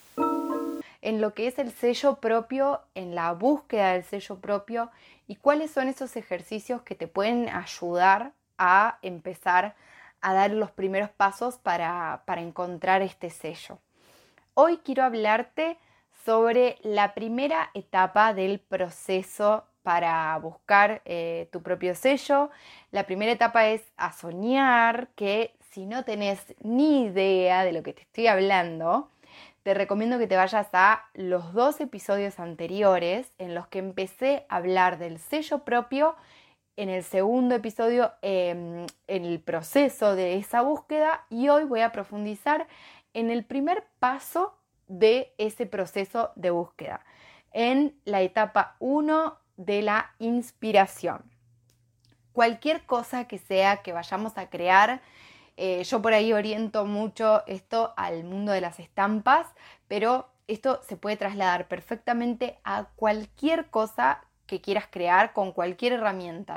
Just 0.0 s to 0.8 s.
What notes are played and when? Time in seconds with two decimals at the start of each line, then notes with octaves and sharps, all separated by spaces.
0.18 C#4 D4 E4 A#4 A#5 E6
0.50 A#4 D5 C6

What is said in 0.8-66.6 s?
en lo que es el sello propio, en la búsqueda del sello propio y cuáles son esos ejercicios que te pueden ayudar a empezar a dar los primeros pasos para, para encontrar este sello. Hoy quiero hablarte sobre la primera etapa del proceso para buscar eh, tu propio sello. La primera etapa es a soñar, que si no tenés ni idea de lo que te estoy hablando, te recomiendo que te vayas a los dos episodios anteriores en los que empecé a hablar del sello propio. En el segundo episodio, em, en el proceso de esa búsqueda, y hoy voy a profundizar en el primer paso de ese proceso de búsqueda, en la etapa 1 de la inspiración. Cualquier cosa que sea que vayamos a crear, eh, yo por ahí oriento mucho esto al mundo de las estampas, pero esto se puede trasladar perfectamente a cualquier cosa que quieras crear con cualquier herramienta,